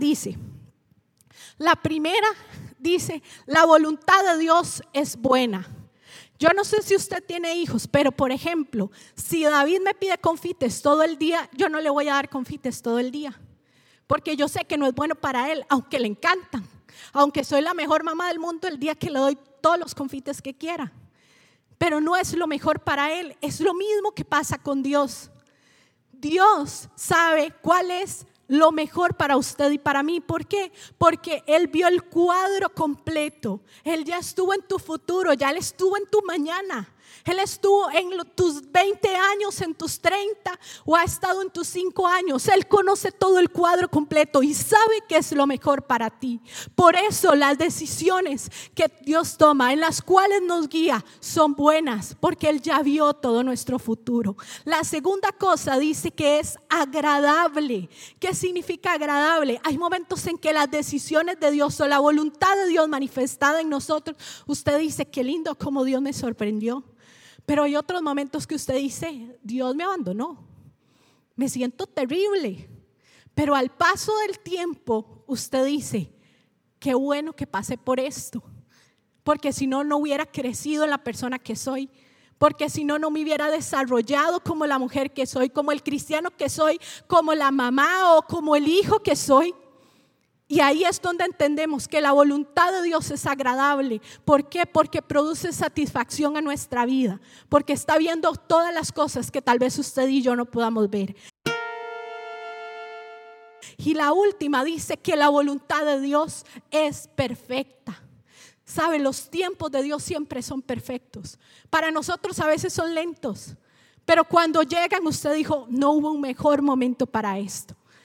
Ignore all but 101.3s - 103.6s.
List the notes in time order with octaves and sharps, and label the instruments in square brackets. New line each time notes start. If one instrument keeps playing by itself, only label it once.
[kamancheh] A4 F5 [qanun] A#4